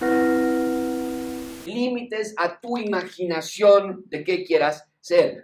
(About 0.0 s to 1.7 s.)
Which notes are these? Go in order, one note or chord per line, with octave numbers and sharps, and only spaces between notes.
C4 E4 B4 F#5 F6 A#6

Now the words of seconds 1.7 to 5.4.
límites a tu imaginación de qué quieras ser.